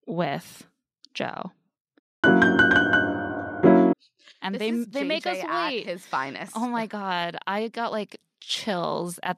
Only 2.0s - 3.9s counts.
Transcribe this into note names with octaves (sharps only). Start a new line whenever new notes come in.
F#3 A#3 C#4 E4 F#6
G6
F#6
G6
F#6
F#6
F#3 A#3 C#4 E4